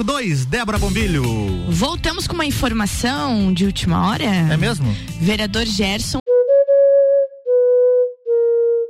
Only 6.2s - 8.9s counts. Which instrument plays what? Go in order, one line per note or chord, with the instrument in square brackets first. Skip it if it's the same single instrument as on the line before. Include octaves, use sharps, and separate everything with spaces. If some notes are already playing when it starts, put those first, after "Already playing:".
[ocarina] B4
C#5
C#5
B4
A#4